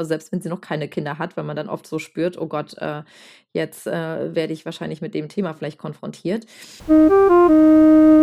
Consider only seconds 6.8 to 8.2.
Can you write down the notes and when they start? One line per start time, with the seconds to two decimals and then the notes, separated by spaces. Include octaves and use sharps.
6.89 D#4
7.09 G4
7.29 F4
7.49 D#4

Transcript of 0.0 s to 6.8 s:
also selbst wenn sie noch keine Kinder hat, weil man dann oft so spürt, oh Gott, äh, jetzt äh, werde ich wahrscheinlich mit dem Thema vielleicht konfrontiert.